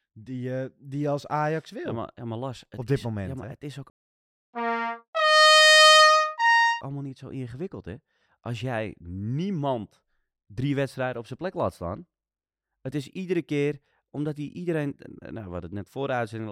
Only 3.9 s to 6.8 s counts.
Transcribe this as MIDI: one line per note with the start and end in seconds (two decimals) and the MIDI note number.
4.54 4.92 58
5.16 6.30 75
6.38 6.73 82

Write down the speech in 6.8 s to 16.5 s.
allemaal niet zo ingewikkeld, hè. Als jij niemand drie wedstrijden op zijn plek laat staan. Het is iedere keer, omdat hij iedereen, eh, nou, we hadden het net voor de uitzending